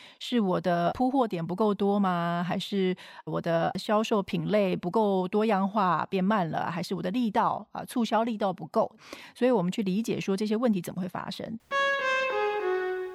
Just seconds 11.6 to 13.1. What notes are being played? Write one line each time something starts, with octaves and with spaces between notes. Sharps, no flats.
C#5
C5
G#4
F#4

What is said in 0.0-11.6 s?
是我的铺货点不够多吗？还是我的销售品类不够多样化变慢了？还是我的力道啊促销力道不够？所以我们去理解说这些问题怎么会发生。